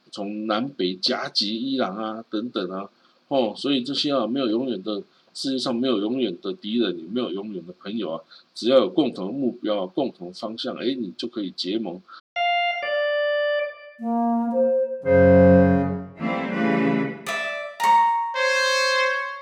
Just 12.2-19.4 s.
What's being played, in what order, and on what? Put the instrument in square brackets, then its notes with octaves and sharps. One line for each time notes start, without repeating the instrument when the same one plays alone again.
[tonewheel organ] F5
D5
[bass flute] A#3
C5
[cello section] F#2 F#3 [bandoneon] C#3 [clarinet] C5
[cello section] E3 G3 A3 A#3 C4 E4
C#3 E3 G3 A3 B4
[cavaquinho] D5 E5
A#5 C#6
[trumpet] C5 [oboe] C#5